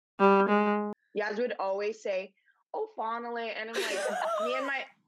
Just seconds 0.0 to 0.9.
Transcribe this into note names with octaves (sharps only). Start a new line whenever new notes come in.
G3
G#3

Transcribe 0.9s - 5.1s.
Yaz would always say, Ofanale, and I'm like, me and my,